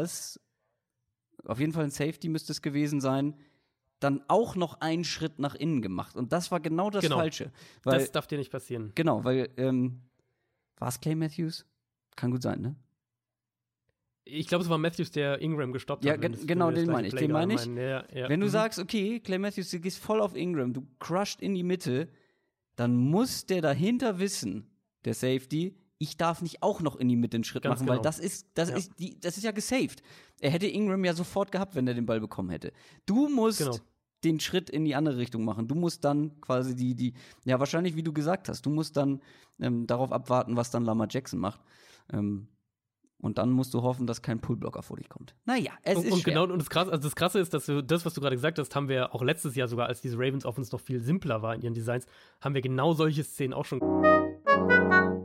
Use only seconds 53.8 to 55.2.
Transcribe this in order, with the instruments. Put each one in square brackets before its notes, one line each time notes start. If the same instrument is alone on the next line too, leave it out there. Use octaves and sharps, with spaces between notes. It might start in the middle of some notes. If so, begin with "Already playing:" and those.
Already playing: [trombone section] F#2 D#3 F#3 D#4
[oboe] D#5
[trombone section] F#2 D#3 G#3 [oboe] C#5
[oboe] B4
F#4